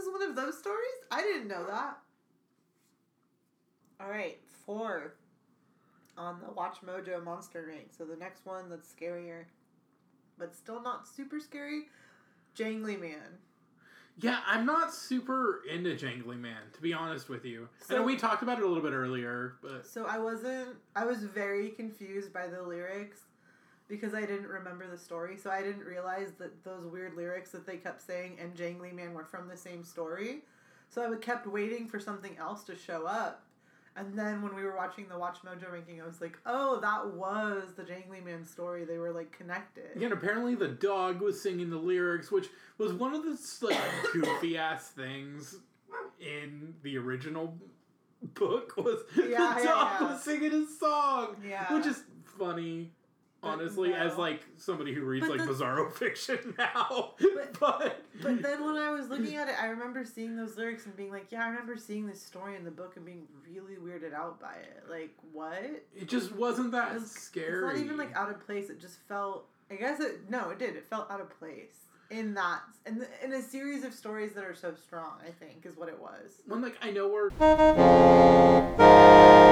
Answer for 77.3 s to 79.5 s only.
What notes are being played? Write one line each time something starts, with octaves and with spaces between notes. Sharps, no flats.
D#4
D#4
F2 C#3 F3
G#2 F3 A#4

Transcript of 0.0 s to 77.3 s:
is one of those stories? I didn't know that. All right, four on the Watch Mojo monster rank. So the next one that's scarier, but still not super scary. Jangly Man. Yeah, I'm not super into Jangly Man, to be honest with you. So- and we talked about it a little bit earlier, but So I wasn't. I was very confused by the lyrics because I didn't remember the story. So I didn't realize that those weird lyrics that they kept saying and Jangly Man were from the same story. So I kept waiting for something else to show up. And then when we were watching the Watch Mojo ranking, I was like, oh, that was the Jangly Man story. They were like connected. again, apparently the dog was singing the lyrics, which was one of the like goofy ass things in the original book was Yeah, the yeah, dog yeah. was singing his song. Yeah. Which is funny. Honestly, no. as like somebody who reads But like the- bizarro fiction now, But- but, But then when I was looking at it, I remember seeing those lyrics and being like, yeah, I remember seeing this story in the book and being really weirded out by it. Like, what? it just wasn't that scary. It's not even like out of place. It just felt. I guess it. No, it did. It felt out of place in that in the, in a series of stories that are so strong. I think is what it was. When like I know we're